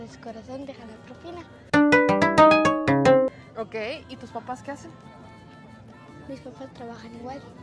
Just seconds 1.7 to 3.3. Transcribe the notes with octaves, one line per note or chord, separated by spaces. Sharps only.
D4
B4
G3
E4
D#4
G#5
C#5
C#3
C4